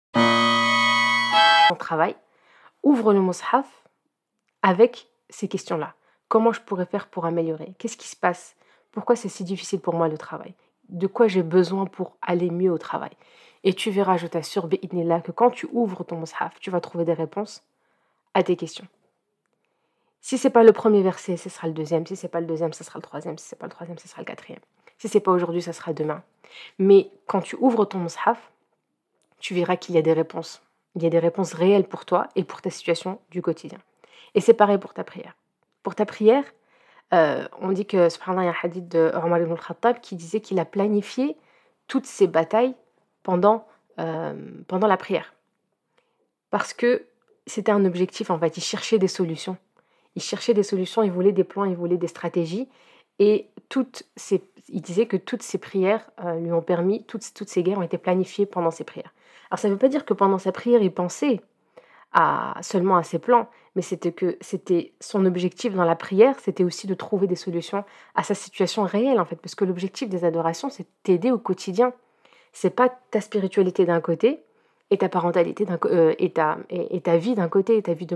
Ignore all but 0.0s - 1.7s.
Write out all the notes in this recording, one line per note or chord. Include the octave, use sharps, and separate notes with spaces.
A#2 D#5 B5 C#6
E5 G#5 G6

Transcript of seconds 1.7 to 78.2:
au travail. Ouvre le mushaf avec ces questions-là. Comment je pourrais faire pour améliorer? Qu'est-ce qui se passe? Pourquoi c'est si difficile pour moi le travail? De quoi j'ai besoin pour aller mieux au travail? Et tu verras, je t'assure, là que quand tu ouvres ton mushaf, tu vas trouver des réponses à tes questions. Si c'est pas le premier verset, ce sera le deuxième. Si c'est pas le deuxième, ce sera le troisième. Si c'est pas le troisième, ce sera le quatrième. Si c'est pas aujourd'hui, ça sera demain. Mais quand tu ouvres ton mushaf, tu verras qu'il y a des réponses. Il y a des réponses réelles pour toi et pour ta situation du quotidien. Et c'est pareil pour ta prière. Pour ta prière, euh, on dit que, subhanallah, il y a un hadith de Omar ibn al-Khattab qui disait qu'il a planifié toutes ses batailles pendant, euh, pendant la prière. Parce que c'était un objectif, en fait, il cherchait des solutions. Il cherchait des solutions, il voulait des plans, il voulait des stratégies. Et toutes ces, il disait que toutes ces prières euh, lui ont permis, toutes, toutes ces guerres ont été planifiées pendant ses prières. Alors ça ne veut pas dire que pendant sa prière, il pensait à, seulement à ses plans, mais c'était que c'était son objectif dans la prière, c'était aussi de trouver des solutions à sa situation réelle en fait, parce que l'objectif des adorations, c'est t'aider au quotidien. C'est pas ta spiritualité d'un côté et ta parentalité euh, et, ta, et, ta vie d'un côté, et ta vie de